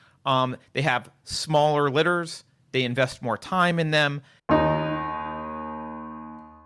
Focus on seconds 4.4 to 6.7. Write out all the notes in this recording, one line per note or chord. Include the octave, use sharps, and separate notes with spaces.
D#2 D#4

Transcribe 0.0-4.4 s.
um, they have smaller litters. They invest more time in them,